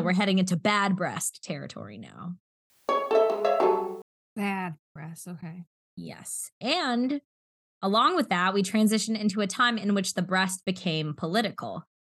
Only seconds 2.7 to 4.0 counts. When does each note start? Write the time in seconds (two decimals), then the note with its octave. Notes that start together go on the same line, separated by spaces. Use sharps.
2.89 C#5
3.11 A4 E5
3.30 G#3
3.45 C#5 E5 F5
3.60 F#3 G3 A4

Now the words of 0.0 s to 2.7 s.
we're heading into bad breast territory now.